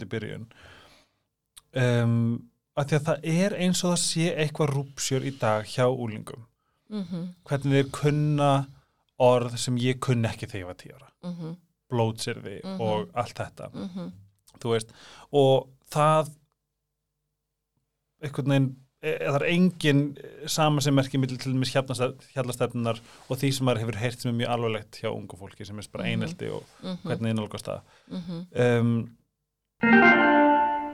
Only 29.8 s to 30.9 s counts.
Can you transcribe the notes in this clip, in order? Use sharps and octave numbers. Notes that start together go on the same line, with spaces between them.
A#3
G4
F4
D4